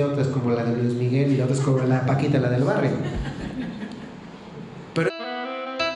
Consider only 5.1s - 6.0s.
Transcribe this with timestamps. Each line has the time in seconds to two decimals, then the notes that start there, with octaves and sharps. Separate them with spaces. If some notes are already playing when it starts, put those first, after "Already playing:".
Already playing: E4
5.19 A#3
5.24 B3
5.45 C4
5.66 C4
5.80 E4